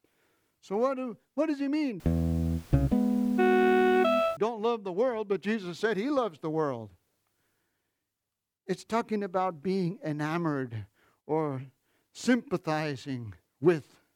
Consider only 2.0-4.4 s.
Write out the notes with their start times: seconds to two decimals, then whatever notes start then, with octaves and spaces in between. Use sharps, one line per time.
2.06 E2
2.73 C2 C#3
2.91 G#3 B3
3.39 F#4
4.05 E5